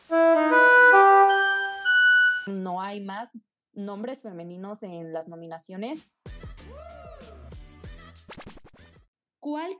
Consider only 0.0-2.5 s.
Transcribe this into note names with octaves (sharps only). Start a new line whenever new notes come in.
E4
D#4
B4
G4
G6
F#6